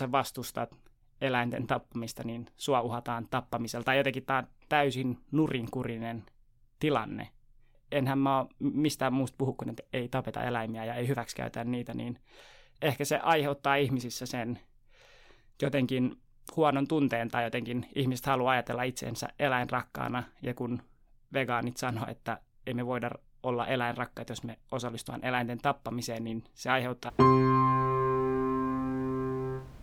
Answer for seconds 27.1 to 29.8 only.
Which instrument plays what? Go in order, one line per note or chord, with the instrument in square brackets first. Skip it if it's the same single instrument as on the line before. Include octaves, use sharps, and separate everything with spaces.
[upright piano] C3 C6